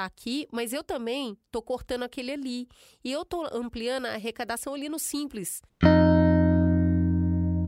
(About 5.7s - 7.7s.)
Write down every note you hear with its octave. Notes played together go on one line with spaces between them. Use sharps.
F2 D#4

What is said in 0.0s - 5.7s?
aqui, mas eu também tô cortando aquele ali. E eu tô ampliando a arrecadação ali no simples.